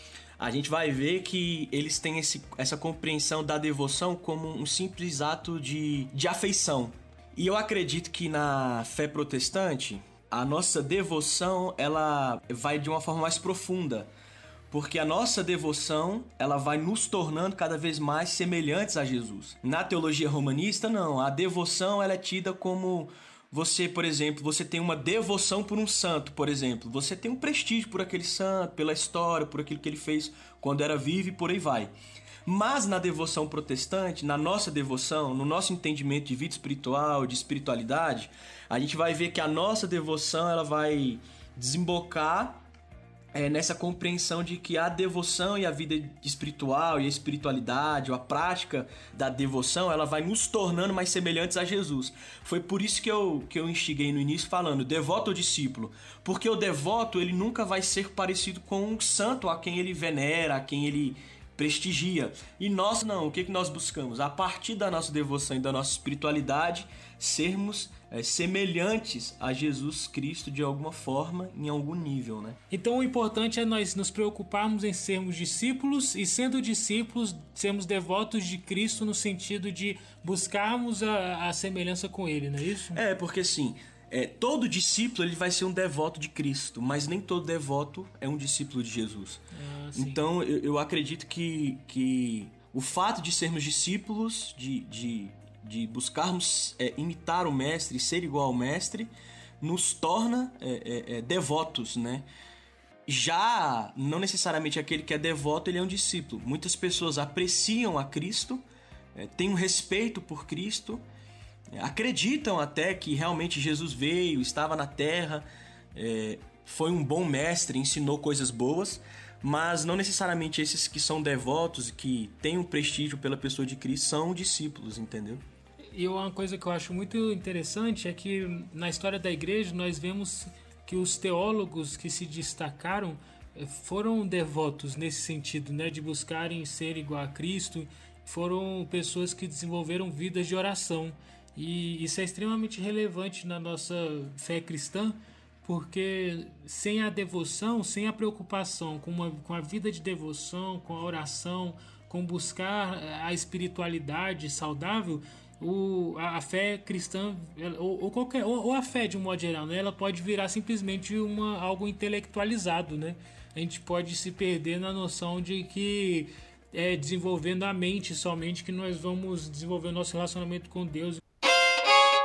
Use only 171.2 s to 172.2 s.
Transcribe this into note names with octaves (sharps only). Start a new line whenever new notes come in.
C5 F5
G#4 C#5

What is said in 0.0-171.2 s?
a gente vai ver que eles têm esse, essa compreensão da devoção como um simples ato de, de afeição. E eu acredito que na fé protestante, a nossa devoção ela vai de uma forma mais profunda, porque a nossa devoção ela vai nos tornando cada vez mais semelhantes a Jesus. Na teologia romanista, não. A devoção ela é tida como você, por exemplo, você tem uma devoção por um santo, por exemplo. Você tem um prestígio por aquele santo, pela história, por aquilo que ele fez quando era vivo e por aí vai. Mas na devoção protestante, na nossa devoção, no nosso entendimento de vida espiritual, de espiritualidade, a gente vai ver que a nossa devoção ela vai desembocar é, nessa compreensão de que a devoção e a vida espiritual e a espiritualidade, ou a prática da devoção, ela vai nos tornando mais semelhantes a Jesus. Foi por isso que eu, que eu instiguei no início falando devoto ou discípulo, porque o devoto ele nunca vai ser parecido com um santo a quem ele venera, a quem ele prestigia. E nós não, o que, que nós buscamos? A partir da nossa devoção e da nossa espiritualidade, sermos é, semelhantes a Jesus Cristo de alguma forma, em algum nível, né? Então o importante é nós nos preocuparmos em sermos discípulos e sendo discípulos, sermos devotos de Cristo no sentido de buscarmos a, a semelhança com Ele, não é isso? É, porque assim, é, todo discípulo ele vai ser um devoto de Cristo, mas nem todo devoto é um discípulo de Jesus. Ah, então eu, eu, acredito que, que o fato de sermos discípulos, de, de, de buscarmos é, imitar o mestre, ser igual ao mestre, nos torna é, é, é devotos, né? Já não necessariamente aquele que é devoto ele é um discípulo. Muitas pessoas apreciam a Cristo, é, têm um respeito por Cristo acreditam até que realmente Jesus veio, estava na terra, é, foi um bom mestre, ensinou coisas boas, mas não necessariamente esses que são devotos e que têm um prestígio pela pessoa de Cristo são discípulos, entendeu? E uma coisa que eu acho muito interessante é que na história da igreja nós vemos que os teólogos que se destacaram é, foram devotos nesse sentido, né, de buscarem ser igual a Cristo, foram pessoas que desenvolveram vidas de oração. E isso é extremamente relevante na nossa fé cristã, porque sem a devoção, sem a preocupação com, uma, com a vida de devoção, com a oração, com buscar a espiritualidade saudável, o, a, a fé cristã, ou, ou, qualquer, ou, ou, a fé de um modo geral, né, ela pode virar simplesmente uma, algo intelectualizado. Né? A gente pode se perder na noção de que é, desenvolvendo a mente somente que nós vamos desenvolver o nosso relacionamento com Deus e